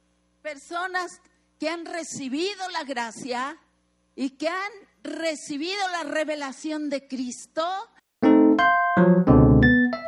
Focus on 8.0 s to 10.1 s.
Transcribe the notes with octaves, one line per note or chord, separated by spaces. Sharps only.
A3 C4 D#4 A4
F5 C6 G6
F3 F#3
C#2 B2 D3 G#3 C4
B3 A6
E5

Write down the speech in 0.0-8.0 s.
personas que han recibido la gracia y que han recibido la revelación de Cristo.